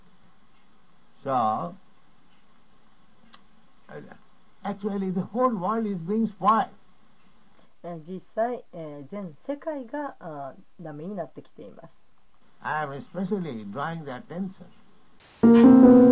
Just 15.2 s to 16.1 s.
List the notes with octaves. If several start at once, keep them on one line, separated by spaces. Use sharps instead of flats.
A#3
C4
B3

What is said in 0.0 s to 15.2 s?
so, uh, actually the whole world is being spoiled. えー実際、えー全世界があーダメになってきています I am especially drawing the attention